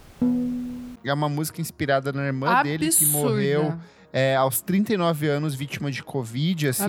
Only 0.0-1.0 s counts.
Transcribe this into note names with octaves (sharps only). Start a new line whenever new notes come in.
B3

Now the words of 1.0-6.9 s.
É uma música inspirada na irmã dele que Absurda. morreu é, aos 39 anos, vítima de Covid, assim.